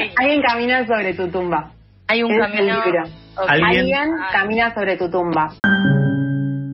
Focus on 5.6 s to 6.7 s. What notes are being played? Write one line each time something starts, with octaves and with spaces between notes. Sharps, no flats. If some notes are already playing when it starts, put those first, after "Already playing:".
G3 G6
C#3
C#3